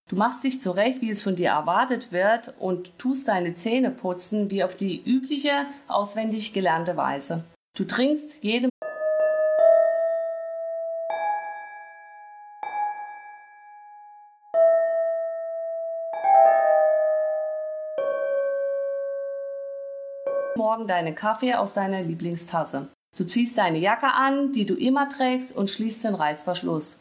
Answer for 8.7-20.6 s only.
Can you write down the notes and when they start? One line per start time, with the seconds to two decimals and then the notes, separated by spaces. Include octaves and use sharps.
8.82 D#5
9.20 D#5
9.59 E5
11.10 G#5
12.63 G#5
14.54 E5
16.13 G#5
16.24 G5
16.34 E5
16.45 D#5
17.98 C#5
20.27 C#5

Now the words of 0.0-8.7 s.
Du machst dich zurecht, wie es von dir erwartet wird und tust deine Zähne putzen wie auf die übliche, auswendig gelernte Weise. Du trinkst jeden